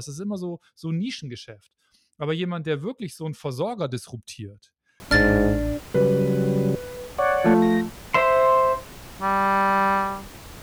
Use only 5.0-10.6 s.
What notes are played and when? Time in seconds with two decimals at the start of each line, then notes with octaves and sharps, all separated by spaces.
5.11 A1 G#2 D4 F6 A6
5.94 C#3 F#3 G3 B4
7.18 C#5 D5 F#5
7.44 F3 A3
7.62 A#6
8.14 C5 E5 C6
9.22 G3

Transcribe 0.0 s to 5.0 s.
Das ist immer so, so ein Nischengeschäft. Aber jemand, der wirklich so einen Versorger disruptiert,